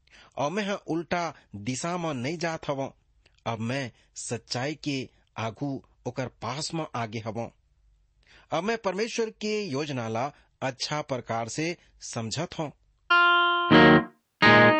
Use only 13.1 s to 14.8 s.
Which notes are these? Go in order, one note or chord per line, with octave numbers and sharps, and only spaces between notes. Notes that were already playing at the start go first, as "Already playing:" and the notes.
Already playing: F4
D#2 D#3 F#3 A#3
A#2 G#3 D#4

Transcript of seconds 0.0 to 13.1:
और मैं हाँ उल्टा दिशा में नहीं जात हव। अब मैं सच्चाई के आगू ओकर पास में आगे हव। अब मैं परमेश्वर के योजना ला अच्छा प्रकार से समझत हूँ।